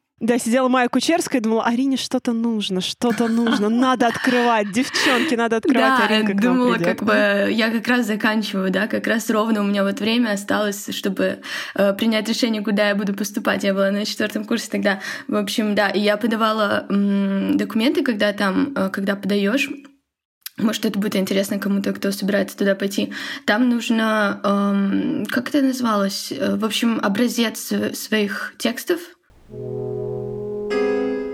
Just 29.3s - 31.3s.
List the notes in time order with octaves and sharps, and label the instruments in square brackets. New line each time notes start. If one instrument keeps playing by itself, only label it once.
[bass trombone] B2 [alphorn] G#3
[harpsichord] C3 G#4 [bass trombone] B3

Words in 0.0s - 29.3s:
Да, сидела Майя Кучерская и думала, Арине что-то нужно, что-то нужно, надо открывать, девчонки, надо открывать, да, Аринка к думала, как бы, я как раз заканчиваю, да, как раз ровно у меня вот время осталось, чтобы э, принять решение, куда я буду поступать. Я была на четвертом курсе тогда, в общем, да, и я подавала м, документы, когда там, э, когда подаешь, может, это будет интересно кому-то, кто собирается туда пойти. Там нужно, эм, как это называлось, э, в общем, образец своих текстов,